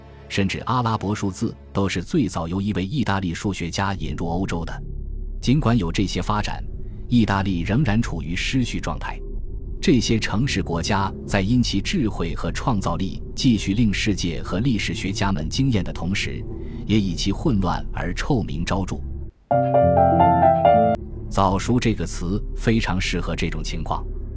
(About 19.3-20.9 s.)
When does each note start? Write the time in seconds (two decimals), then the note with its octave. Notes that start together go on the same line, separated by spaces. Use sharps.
19.51 C3 D5 F5
19.74 D5 F5
19.81 F2
19.96 E5 G5
20.12 E3
20.19 F5 A5
20.42 E3 E5 G5
20.65 D5 F5
20.73 A2